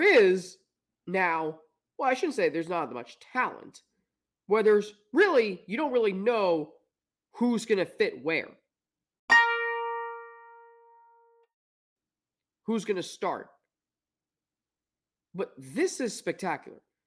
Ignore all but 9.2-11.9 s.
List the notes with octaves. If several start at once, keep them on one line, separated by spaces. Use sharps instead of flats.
A#4 D6